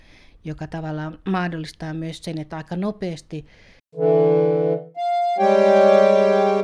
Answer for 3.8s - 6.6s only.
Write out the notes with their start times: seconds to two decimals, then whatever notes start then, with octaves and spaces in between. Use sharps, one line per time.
3.95 D3 E3
4.97 F5
5.39 G3 G#3 G4 C#5 G5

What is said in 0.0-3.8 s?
joka tavallaan mahdollistaa myös sen, että aika nopeasti